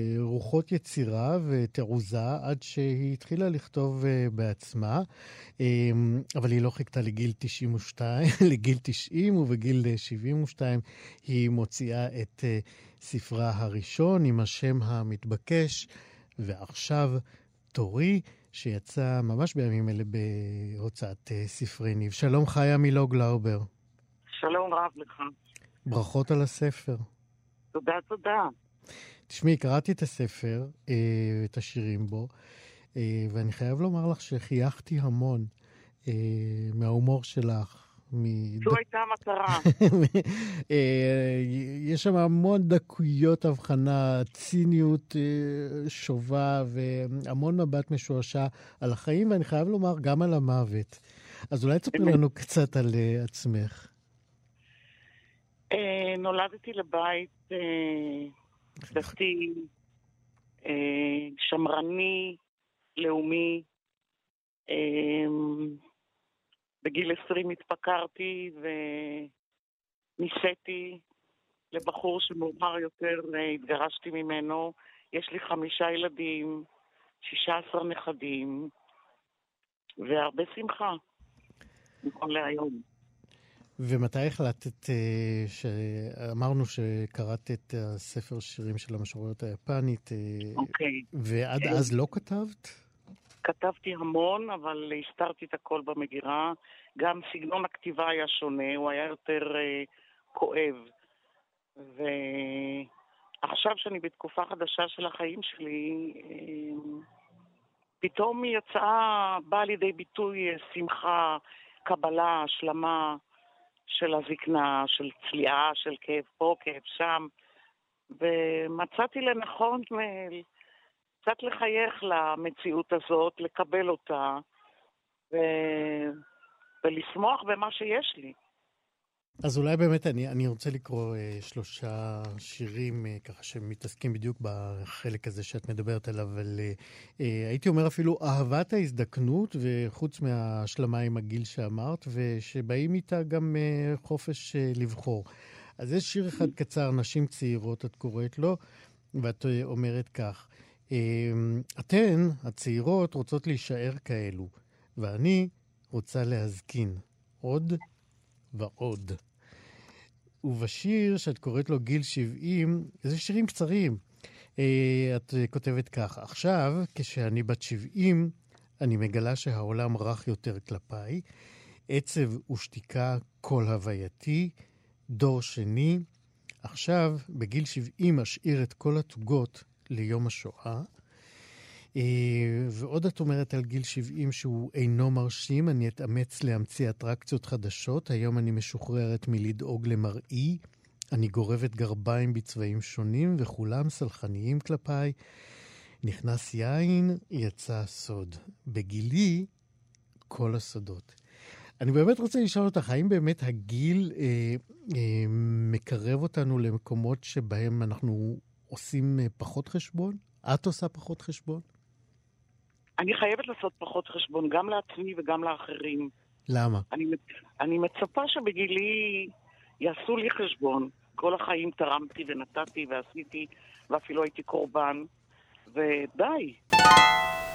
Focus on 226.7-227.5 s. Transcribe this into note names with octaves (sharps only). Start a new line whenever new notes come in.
A5
F#5
D#5
C6
E5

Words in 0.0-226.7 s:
רוחות יצירה ותעוזה עד שהיא התחילה לכתוב אה, בעצמה. אה, אבל היא לא חיכתה לגיל 92, לגיל 90, ובגיל אה, 72 היא מוציאה את ספרה הראשון עם השם המתבקש, ועכשיו תורי, שיצא ממש בימים אלה בהוצאת ספרי ניב. שלום חיה מילו גלאובר. שלום רב לך. ברכות על הספר. תודה, תודה. תשמעי, קראתי את הספר, אה, את השירים בו, אה, ואני חייב לומר לך שחייכתי המון אה, מההומור שלך. מד- זו הייתה המטרה. יש שם המון דקויות הבחנה, ציניות שובה והמון מבט משועשע על החיים, ואני חייב לומר גם על המוות. אז אולי תספרי אמת. לנו קצת על עצמך. אה, נולדתי לבית אה, דתי, אה, שמרני, לאומי. בגיל 20 התפקרתי ונישאתי לבחור שמאוחר יותר התגרשתי ממנו. יש לי חמישה ילדים, 16 נכדים, והרבה שמחה, נכון להיום. ומתי החלטת, אה, שאמרנו שקראת את הספר שירים של המשוררת היפנית, אה, אוקיי. ועד כן. אז לא כתבת? כתבתי המון, אבל הסתרתי את הכל במגירה. גם סגנון הכתיבה היה שונה, הוא היה יותר אה, כואב. ועכשיו שאני בתקופה חדשה של החיים שלי, אה, פתאום היא יצאה, באה לידי ביטוי אה, שמחה, קבלה, השלמה של הזקנה, של צליעה, של כאב פה, כאב שם. ומצאתי לנכון קצת לחייך למציאות הזאת, לקבל אותה, ו... ולשמוח במה שיש לי. אז אולי באמת אני, אני רוצה לקרוא אה, שלושה שירים אה, ככה שמתעסקים בדיוק בחלק הזה שאת מדברת עליו, אבל אה, אה, הייתי אומר אפילו אהבת ההזדקנות, וחוץ מההשלמה עם הגיל שאמרת, ושבאים איתה גם אה, חופש אה, לבחור. אז יש שיר אחד קצר, נשים צעירות, את קוראת לו, ואת אה, אומרת כך, אה, אתן, הצעירות, רוצות להישאר כאלו, ואני רוצה להזקין עוד ועוד. ובשיר שאת קוראת לו גיל 70, זה שירים קצרים. אה, את כותבת כך, עכשיו, כשאני בת 70, אני מגלה שהעולם רך יותר כלפיי, עצב ושתיקה כל הווייתי, דור שני. עכשיו, בגיל 70, אשאיר את כל התוגות ליום השואה. אה, ועוד את אומרת על גיל 70 שהוא אינו מרשים, אני אתאמץ להמציא אטרקציות חדשות, היום אני משוחררת מלדאוג למראי, אני גורבת גרביים בצבעים שונים וכולם סלחניים כלפיי. נכנס יין, יצא סוד. בגילי, כל הסודות. אני באמת רוצה לשאול אותך, האם באמת הגיל אה, אה, מקרב אותנו למקומות שבהם אנחנו עושים אה, פחות חשבון? את עושה פחות חשבון? אני חייבת לעשות פחות חשבון, גם לעצמי וגם לאחרים. למה? אני, אני מצפה שבגילי יעשו לי חשבון. כל החיים תרמתי ונתתי ועשיתי, ואפילו הייתי קורבן, ודי,